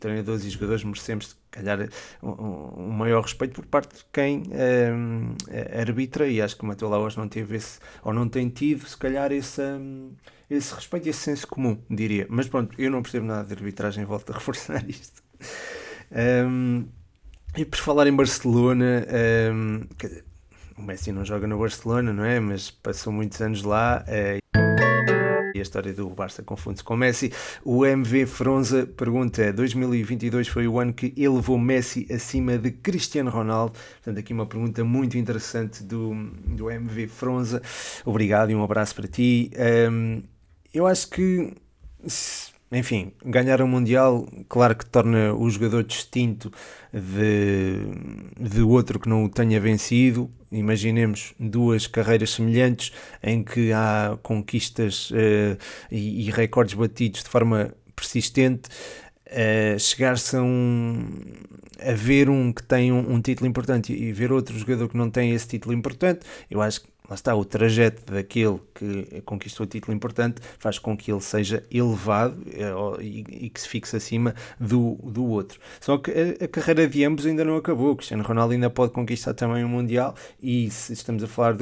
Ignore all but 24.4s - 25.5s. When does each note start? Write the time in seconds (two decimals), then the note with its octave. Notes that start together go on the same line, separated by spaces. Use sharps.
24.54 G#2 E3 A3 G#6
24.78 B2 A#4 C#5 A6 B6
25.07 D3 F#3 G3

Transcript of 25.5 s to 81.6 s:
e a história do Barça confunde-se com Messi. O MV Fronza pergunta: 2022 foi o ano que elevou Messi acima de Cristiano Ronaldo? Portanto, aqui uma pergunta muito interessante do, do MV Fronza. Obrigado e um abraço para ti. Um, eu acho que. Se, enfim, ganhar o um Mundial, claro que torna o jogador distinto de, de outro que não o tenha vencido. Imaginemos duas carreiras semelhantes em que há conquistas uh, e, e recordes batidos de forma persistente. Uh, chegar-se a, um, a ver um que tem um, um título importante e ver outro jogador que não tem esse título importante, eu acho que lá está, o trajeto daquele que conquistou o título importante faz com que ele seja elevado eh, e, e que se fixe acima do, do outro. Só que a, a, carreira de ambos ainda não acabou. O Cristiano Ronaldo ainda pode conquistar também um Mundial e se estamos a falar